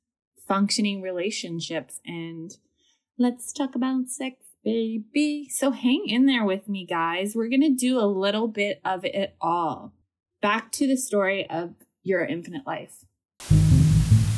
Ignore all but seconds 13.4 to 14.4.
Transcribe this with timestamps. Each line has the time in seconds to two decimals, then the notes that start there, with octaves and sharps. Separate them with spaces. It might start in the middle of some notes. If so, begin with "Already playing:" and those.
13.50 G1 D#3
13.71 F2 C3
13.91 A1
14.11 A2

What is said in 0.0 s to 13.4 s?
functioning relationships and let's talk about sex, baby. So hang in there with me, guys. We're going to do a little bit of it all. Back to the story of your infinite life.